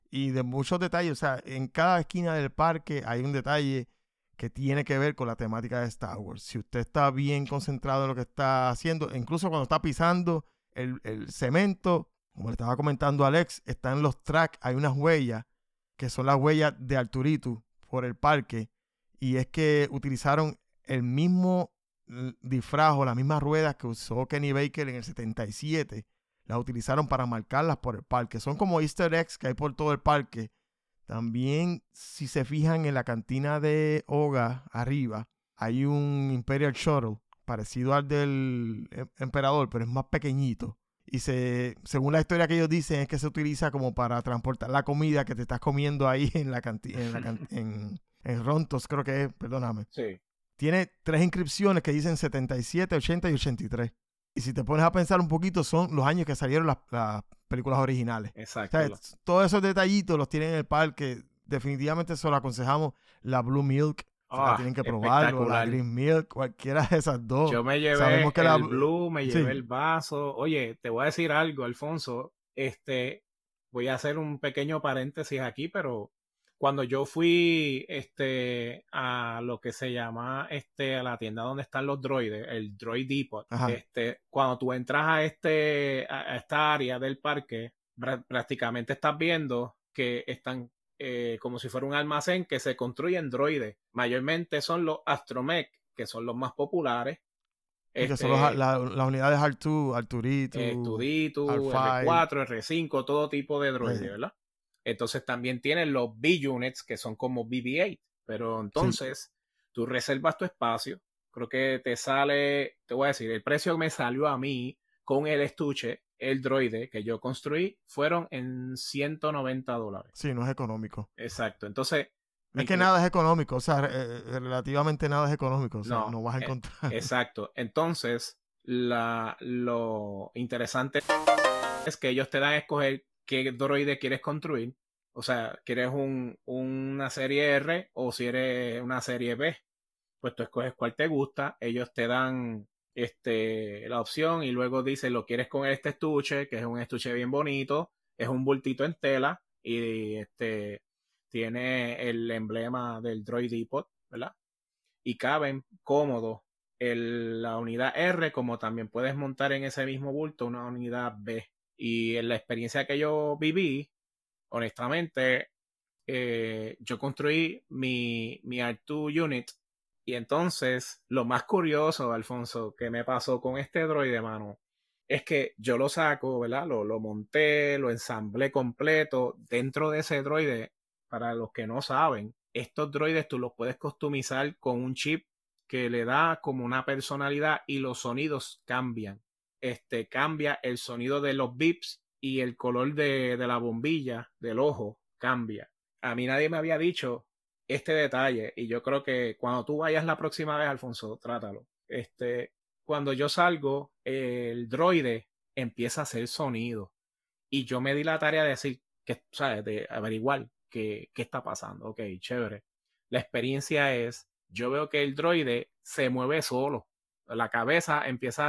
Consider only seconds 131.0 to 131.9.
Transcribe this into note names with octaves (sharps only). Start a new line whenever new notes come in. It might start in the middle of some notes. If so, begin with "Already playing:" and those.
D#3 A#4 D5
D#3 D5 F5
D5
C3 C5 D#5
A#3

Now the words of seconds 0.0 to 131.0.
y de muchos detalles. O sea, en cada esquina del parque hay un detalle que tiene que ver con la temática de Star Wars. Si usted está bien concentrado en lo que está haciendo, incluso cuando está pisando el, el cemento, como le estaba comentando Alex, están los tracks, hay unas huellas que son las huellas de Arturito por el parque y es que utilizaron el mismo disfraz o las mismas ruedas que usó Kenny Baker en el 77 las utilizaron para marcarlas por el parque. Son como easter eggs que hay por todo el parque. También, si se fijan en la cantina de Oga, arriba, hay un Imperial Shuttle parecido al del em- emperador, pero es más pequeñito. Y se, según la historia que ellos dicen, es que se utiliza como para transportar la comida que te estás comiendo ahí en la cantina, en, la can- en, en Rontos, creo que es, perdóname. Sí. Tiene tres inscripciones que dicen 77, 80 y 83. Y si te pones a pensar un poquito, son los años que salieron las, las películas originales. O Exacto. sea, todos esos detallitos los tienen en el parque. Definitivamente se lo aconsejamos. La Blue Milk, o sea, Ah, tienen que probarlo. La. Green Milk, cualquiera de esas dos. Yo me llevé Sabemos que el la- blue, me Sí. llevé el vaso. Oye, te voy a decir algo, Alfonso. Este, voy a hacer un pequeño paréntesis aquí, pero cuando yo fui, este, a lo que se llama, este, a la tienda donde están los droides, el Droid Depot, Ajá. este, cuando tú entras a este, a esta área del parque, prá- prácticamente estás viendo que están eh, como si fuera un almacén que se construyen droides. Mayormente son los Astromech, que son los más populares. Y que Este, son los- la- las unidades R2, Arturito. eh, Tudito, R5. R4, R5, todo tipo de droides, Sí. ¿verdad? Entonces también tienen los B-Units, que son como BB-8. Pero entonces, tú reservas tu espacio. Creo que te sale, te voy a decir, el precio que me salió a mí con el estuche, el droide que yo construí, fueron en 190 dólares. Sí, no es económico. Exacto. Entonces, Es que nada es económico, o sea, eh, eh, relativamente nada es económico, o sea, no, No, vas a eh, encontrar. Exacto. Entonces, la, lo interesante